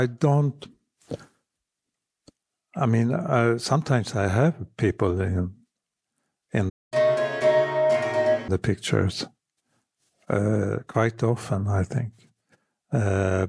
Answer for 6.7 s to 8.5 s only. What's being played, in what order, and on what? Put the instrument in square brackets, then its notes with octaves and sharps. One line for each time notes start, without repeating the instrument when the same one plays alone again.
[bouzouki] C#3 A3 D#4 F#4
C#4 F4
C#3 A3 D#4 F#4
A2 F3 A#3 F4 A4
F#4 A#4
D#4 F#4
C#4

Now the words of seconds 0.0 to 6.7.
I don't. I mean, uh, sometimes I have people in in